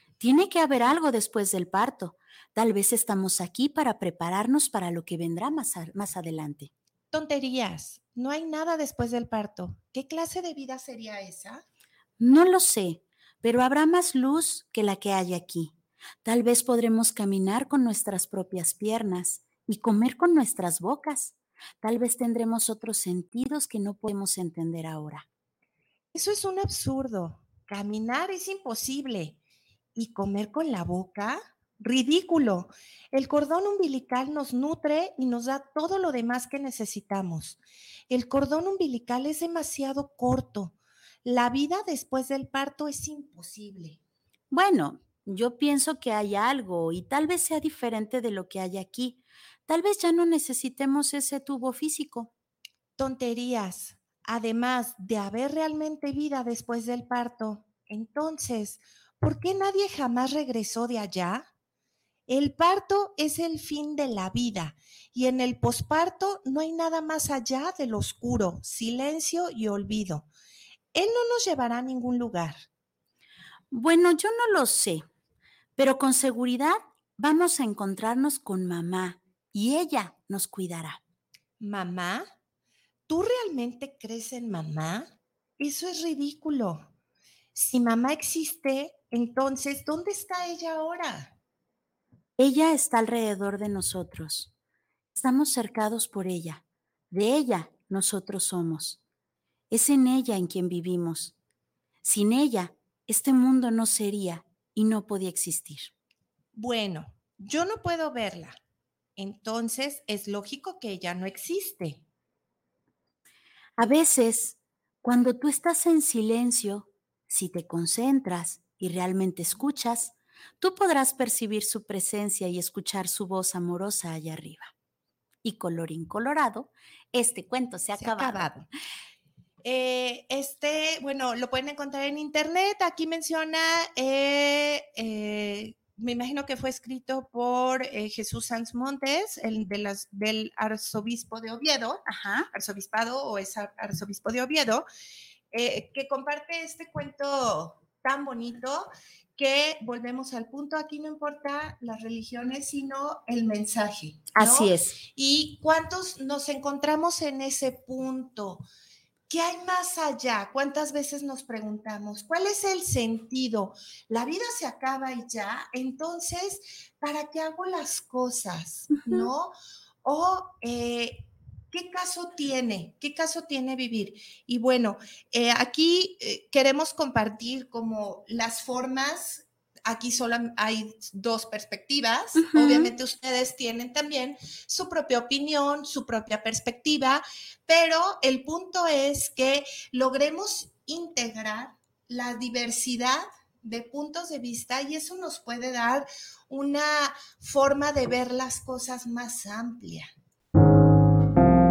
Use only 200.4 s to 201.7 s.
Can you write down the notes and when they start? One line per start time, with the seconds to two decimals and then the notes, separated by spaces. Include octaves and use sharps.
200.54 G#1 G#2 D#3 G#3 C#4
201.36 C2 C3 F3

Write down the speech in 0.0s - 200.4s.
Tiene que haber algo después del parto. Tal vez estamos aquí para prepararnos para lo que vendrá más, más adelante. Tonterías. No hay nada después del parto. ¿Qué clase de vida sería esa? No lo sé, pero habrá más luz que la que hay aquí. Tal vez podremos caminar con nuestras propias piernas y comer con nuestras bocas. Tal vez tendremos otros sentidos que no podemos entender ahora. Eso es un absurdo. Caminar es imposible. ¿Y comer con la boca? Ridículo. El cordón umbilical nos nutre y nos da todo lo demás que necesitamos. El cordón umbilical es demasiado corto. La vida después del parto es imposible. Bueno, yo pienso que hay algo y tal vez sea diferente de lo que hay aquí. Tal vez ya no necesitemos ese tubo físico. Tonterías. Además de haber realmente vida después del parto, entonces, ¿por qué nadie jamás regresó de allá? El parto es el fin de la vida y en el posparto no hay nada más allá del oscuro, silencio y olvido. Él no nos llevará a ningún lugar. Bueno, yo no lo sé, pero con seguridad vamos a encontrarnos con mamá y ella nos cuidará. ¿Mamá? ¿Tú realmente crees en mamá? Eso es ridículo. Si mamá existe, entonces, ¿dónde está ella ahora? Ella está alrededor de nosotros. Estamos cercados por ella. De ella nosotros somos. Es en ella en quien vivimos. Sin ella, este mundo no sería y no podía existir. Bueno, yo no puedo verla. Entonces es lógico que ella no existe. A veces, cuando tú estás en silencio, si te concentras y realmente escuchas, tú podrás percibir su presencia y escuchar su voz amorosa allá arriba. Y colorín colorado, este cuento se ha acabado. Eh, este, bueno, lo pueden encontrar en internet. Aquí menciona, eh, eh, me imagino que fue escrito por Jesús Sanz Montes, el de las, del arzobispo de Oviedo, Ajá. arzobispado o es arzobispo de Oviedo, que comparte este cuento tan bonito que volvemos al punto, aquí no importa las religiones, sino el mensaje. Así es. ¿Y cuántos nos encontramos en ese punto? ¿Qué hay más allá? ¿Cuántas veces nos preguntamos, cuál es el sentido? La vida se acaba y ya, entonces, ¿para qué hago las cosas? ¿No? O eh, ¿qué caso tiene? ¿Qué caso tiene vivir? Y bueno, eh, aquí eh, queremos compartir como las formas. Aquí solo hay dos perspectivas. Obviamente ustedes tienen también su propia opinión, su propia perspectiva, pero el punto es que logremos integrar la diversidad de puntos de vista y eso nos puede dar una forma de ver las cosas más amplia.